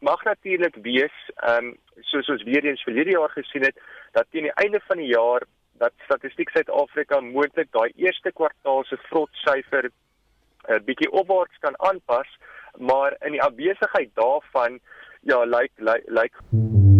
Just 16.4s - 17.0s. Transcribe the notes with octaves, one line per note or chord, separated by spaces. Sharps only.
A2
G2